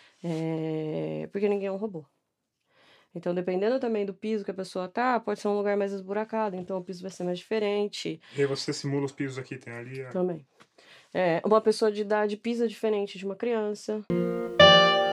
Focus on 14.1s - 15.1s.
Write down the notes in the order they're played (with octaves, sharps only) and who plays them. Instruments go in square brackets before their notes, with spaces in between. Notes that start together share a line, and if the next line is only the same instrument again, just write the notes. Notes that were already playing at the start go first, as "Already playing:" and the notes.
Already playing: [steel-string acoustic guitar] F3 A#3 F4
[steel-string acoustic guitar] F3 A#3 G4 [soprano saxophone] D5